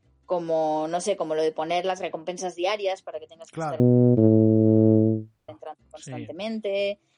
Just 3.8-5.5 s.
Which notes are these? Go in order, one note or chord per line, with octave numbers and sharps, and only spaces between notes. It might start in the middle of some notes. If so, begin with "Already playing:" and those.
Already playing: B2
A2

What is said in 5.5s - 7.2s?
entrando constantemente,